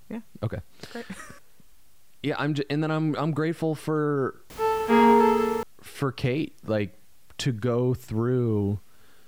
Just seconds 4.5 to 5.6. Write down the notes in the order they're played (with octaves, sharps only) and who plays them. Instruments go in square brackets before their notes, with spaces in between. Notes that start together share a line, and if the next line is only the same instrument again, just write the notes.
[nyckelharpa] A4
[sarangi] A#3 [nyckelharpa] G#4
[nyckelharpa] A4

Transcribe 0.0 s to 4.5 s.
Yeah. Okay. Great. yeah i'm j- and then i'm i'm grateful for